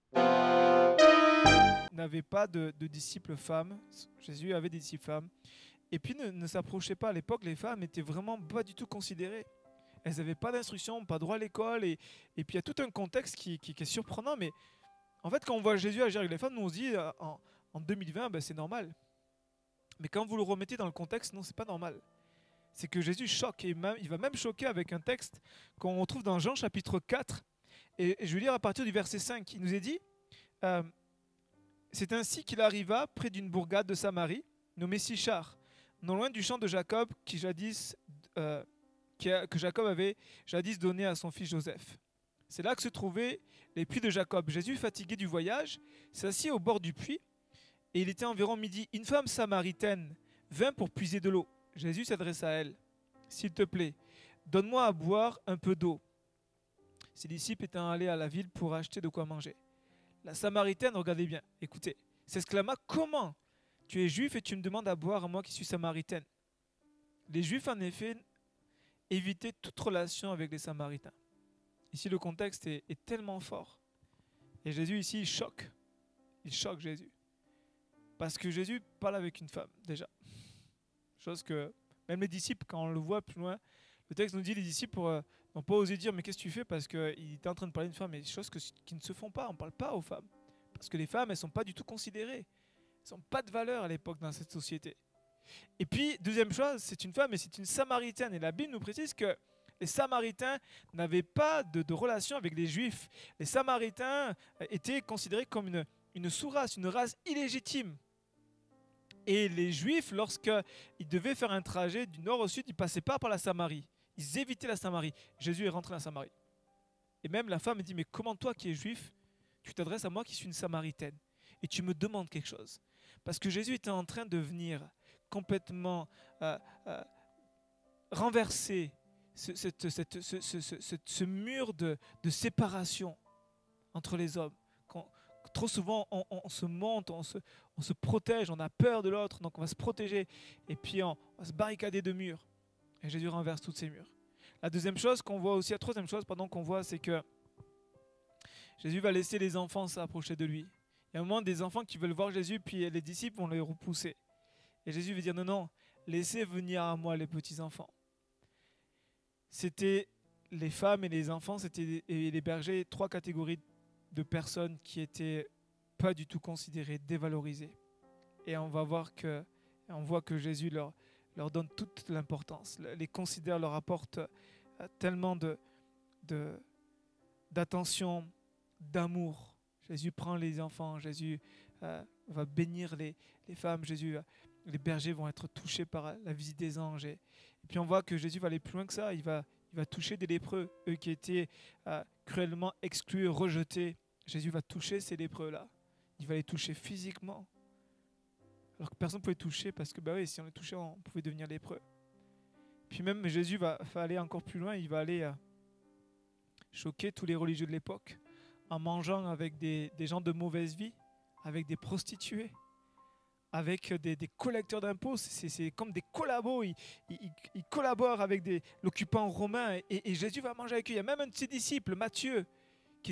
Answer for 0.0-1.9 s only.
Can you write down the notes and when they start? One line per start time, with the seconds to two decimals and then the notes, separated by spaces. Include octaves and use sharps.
0.15 C3 F3 B3
0.98 D#4 E4 D#5
1.45 G1 G5